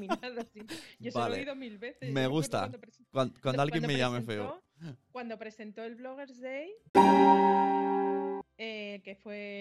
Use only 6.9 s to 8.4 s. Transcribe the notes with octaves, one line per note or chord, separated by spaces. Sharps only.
G3 C#4 G5 A#5